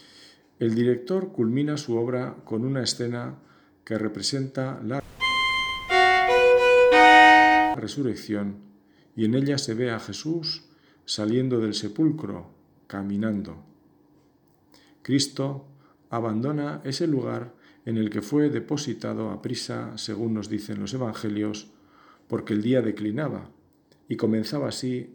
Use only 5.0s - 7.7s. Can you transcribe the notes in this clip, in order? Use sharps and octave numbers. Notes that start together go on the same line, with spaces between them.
C6
F#4 F5
B4
B4
D#4 F#5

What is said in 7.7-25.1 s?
resurrección y en ella se ve a Jesús saliendo del sepulcro, caminando. Cristo abandona ese lugar en el que fue depositado a prisa, según nos dicen los Evangelios, porque el día declinaba y comenzaba así